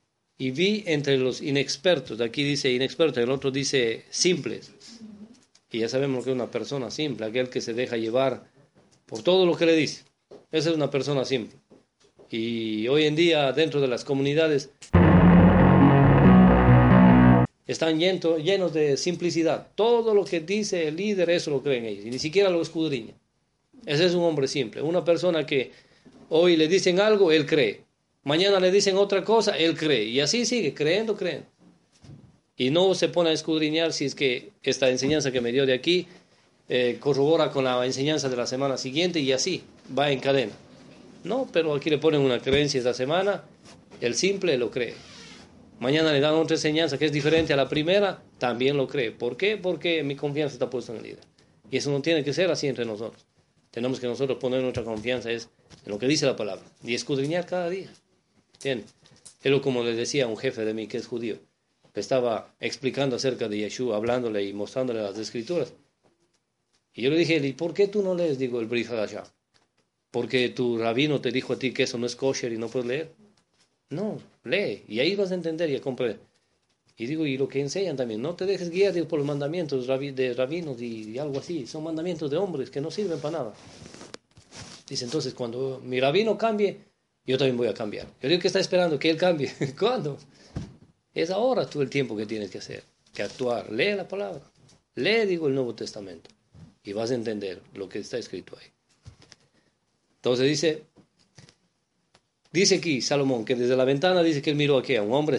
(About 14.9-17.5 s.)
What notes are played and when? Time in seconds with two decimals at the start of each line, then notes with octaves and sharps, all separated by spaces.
14.94 F#2 F3
15.04 D#3
15.12 G#1 F3
15.38 F#2
15.60 C#3
15.81 C#3
16.03 G#1
16.24 B1 F#3
16.47 B1
16.68 B2
16.90 B2 F#3
17.12 B1